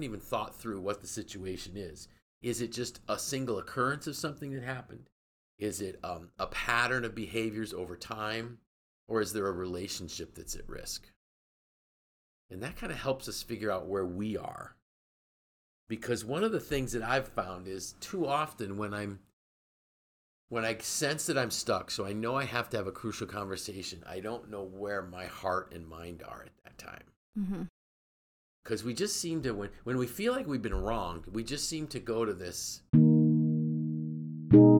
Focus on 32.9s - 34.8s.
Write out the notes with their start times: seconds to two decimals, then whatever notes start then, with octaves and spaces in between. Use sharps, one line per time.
32.93 D#3 A#3 D#4
34.51 B2 G#3 D#4 G#4